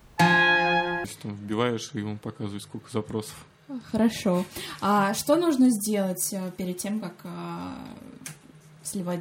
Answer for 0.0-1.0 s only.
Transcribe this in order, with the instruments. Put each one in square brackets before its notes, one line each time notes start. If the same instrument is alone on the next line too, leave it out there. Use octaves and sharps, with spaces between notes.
[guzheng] F3 [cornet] G#5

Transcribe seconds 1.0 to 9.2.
есть там вбиваешь, и он показывает, сколько запросов. Хорошо. А что нужно сделать э, перед тем, как э, сливать